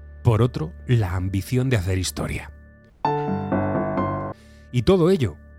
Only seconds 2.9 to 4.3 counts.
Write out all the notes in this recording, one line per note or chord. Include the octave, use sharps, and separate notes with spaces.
D3 A5
G2
G1
G1
G1 C6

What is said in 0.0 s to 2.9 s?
Por otro, la ambición de hacer historia.